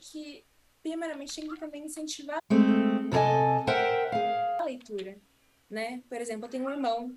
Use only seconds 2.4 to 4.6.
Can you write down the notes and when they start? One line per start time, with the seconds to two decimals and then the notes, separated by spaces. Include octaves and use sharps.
2.50 G#3 A3 C4
3.12 C3 A4 A#4 D#5 G#5
3.67 A#4 C5 E5 F#5 G5
4.12 G#4 F5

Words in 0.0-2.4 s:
que, primeiramente, tem que também incentivar